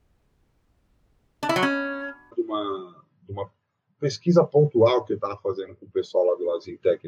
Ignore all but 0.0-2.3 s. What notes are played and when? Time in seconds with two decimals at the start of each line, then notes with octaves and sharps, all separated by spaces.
1.43 D4
1.49 E4
1.56 F#3
1.63 C#4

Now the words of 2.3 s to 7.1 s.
de uma, de uma pesquisa pontual que eu estava fazendo com o pessoal lá do Lazintec